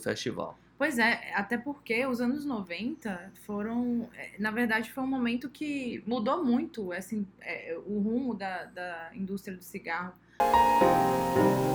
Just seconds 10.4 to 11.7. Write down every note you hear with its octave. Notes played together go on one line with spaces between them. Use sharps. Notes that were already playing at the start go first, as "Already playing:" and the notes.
Already playing: A#3 D4 G#4 C5 G#5
A#5
C3 F3 C4 D#4
C3 D#3 G3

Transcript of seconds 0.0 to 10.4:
festival. Pois é, até porque os anos 90 foram. é, Na verdade, foi um momento que mudou muito assim, é, o rumo da, da indústria do cigarro.